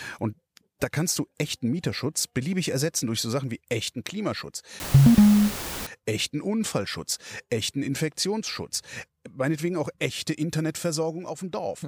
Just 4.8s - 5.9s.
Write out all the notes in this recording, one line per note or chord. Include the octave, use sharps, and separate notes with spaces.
C#3
A#3
G#3